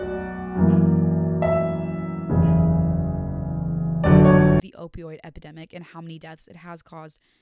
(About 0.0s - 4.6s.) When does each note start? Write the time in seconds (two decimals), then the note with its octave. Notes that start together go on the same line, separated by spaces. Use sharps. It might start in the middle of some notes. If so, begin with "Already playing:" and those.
Already playing: B1 F#4 D5
0.55 F#2 E3 A#3
1.42 E5
2.29 F#1 E2 C#3 G3
4.04 G1 F#2 D3 F#3 D5
4.25 C#5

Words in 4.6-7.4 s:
the opioid epidemic and how many deaths it has caused